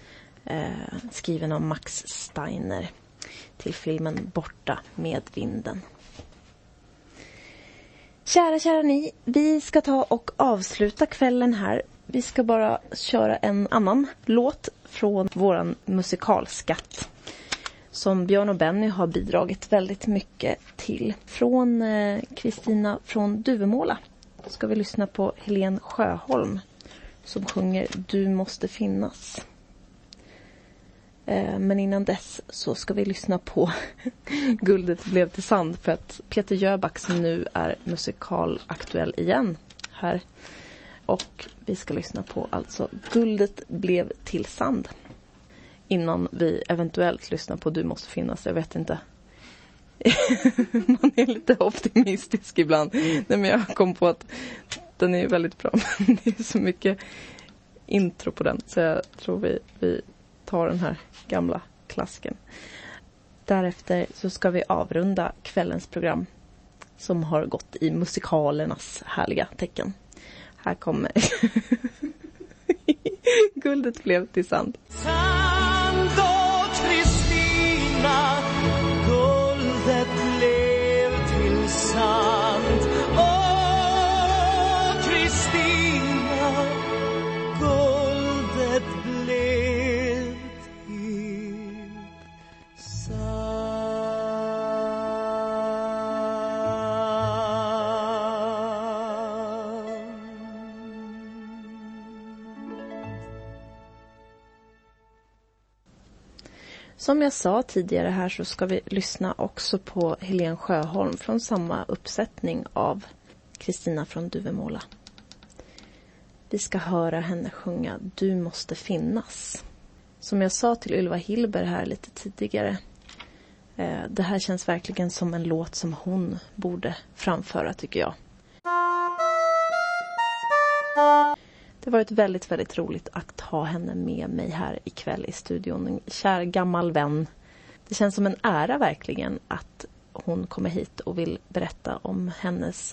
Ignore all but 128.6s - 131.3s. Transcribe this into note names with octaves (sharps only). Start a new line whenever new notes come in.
F4
E5
F5
A#5
D5
D4